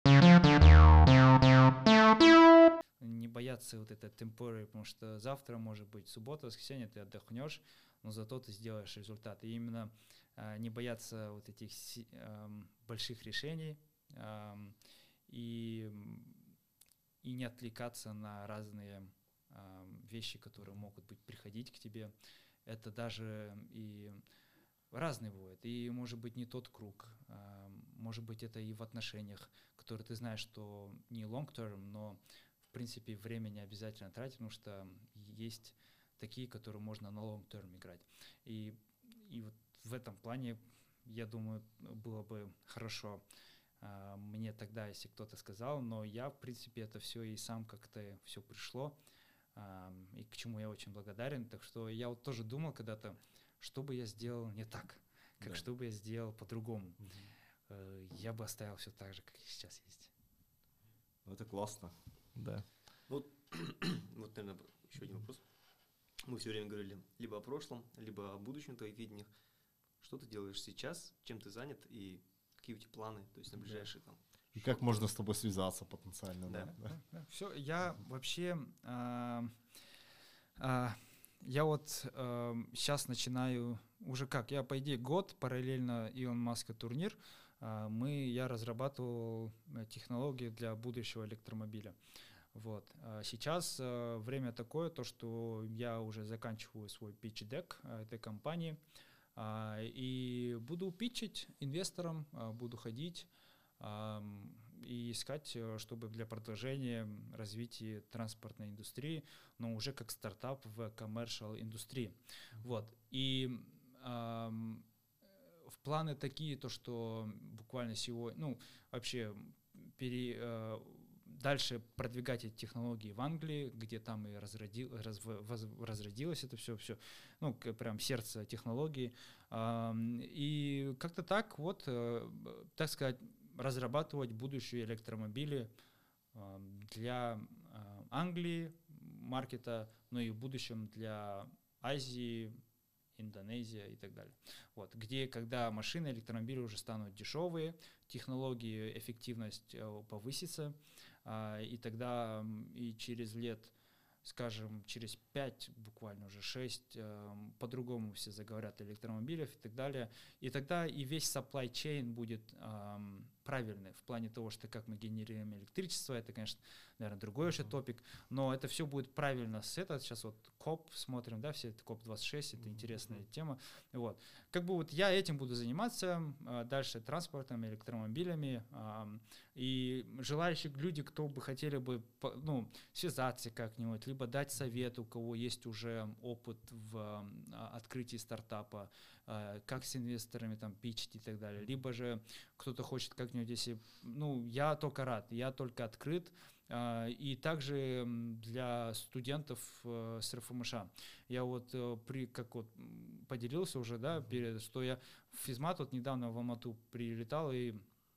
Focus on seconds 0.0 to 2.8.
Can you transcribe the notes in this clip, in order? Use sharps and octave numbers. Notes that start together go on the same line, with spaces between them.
C#3
F3
D3
D#2
C3
C3
A3
E4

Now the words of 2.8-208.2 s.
не бояться вот это темпоры, потому что завтра, может быть, суббота, воскресенье, ты отдохнешь, но зато ты сделаешь результат. И именно э, не бояться вот этих э, больших решений э, и, и не отвлекаться на разные э, вещи, которые могут быть приходить к тебе. Это даже и разные бывают. И может быть не тот круг. А, может быть это и в отношениях, которые ты знаешь, что не long term, но в принципе время не обязательно тратить, потому что есть такие, которые можно на long term играть. И, и вот в этом плане, я думаю, было бы хорошо а, мне тогда, если кто-то сказал, но я, в принципе, это все и сам как-то все пришло, а, и к чему я очень благодарен. Так что я вот тоже думал когда-то, что бы я сделал не так, как да. что бы я сделал по-другому. Угу. Я бы оставил все так же, как и сейчас есть. Ну, это классно. Да. Вот, вот, наверное, еще один вопрос. Мы все время говорили либо о прошлом, либо о будущем твоих видениях. Что ты делаешь сейчас, чем ты занят и какие у тебя планы, то есть на ближайшие там и как можно с тобой связаться потенциально, да? да? да. Все, я вообще а, а, я вот э, сейчас начинаю, уже как, я по идее год параллельно Илон Маска турнир, э, мы, я разрабатывал э, технологии для будущего электромобиля. Вот. А сейчас э, время такое, то, что я уже заканчиваю свой pitch-дек э, этой компании, а, и буду питчить инвесторам, а, буду ходить и искать, э, чтобы для продолжения развития транспортной индустрии, но уже как стартап в commercial индустрии. Вот. И в планы такие, то что буквально сегодня, ну, вообще пере, э, дальше продвигать эти технологии в Англии, где там и разродил, раз, воз, разродилось это все, все, ну, прям сердце технологии. И как-то так вот, э, так сказать, разрабатывать будущие электромобили для э, Англии, маркета, но и в будущем для Азии, Индонезия и так далее. Вот, где, когда машины, электромобили уже станут дешевые, технологии, эффективность э, повысится, и тогда и через лет скажем, через 5, буквально уже 6, э, по-другому все заговорят о электромобилях и так далее. И тогда и весь supply chain будет правильный в плане того, что как мы генерируем электричество, это, конечно, наверное, другой еще топик, но это все будет правильно с этого. Сейчас вот COP смотрим, да, все это COP-26, это интересная тема. Вот. Как бы вот я этим буду заниматься, э, дальше транспортом, электромобилями, и желающие люди, кто бы хотели бы, ну, связаться как-нибудь, либо дать совет, у кого есть уже опыт в а, открытии стартапа, а, как с инвесторами там пичить и так далее. Либо же кто-то хочет как-нибудь, если, ну, я только рад, я только открыт, а, и также для студентов э, с РФМШ. Я вот э, при, как вот поделился уже, да, перед, что я в физмат вот недавно в Алмату прилетал и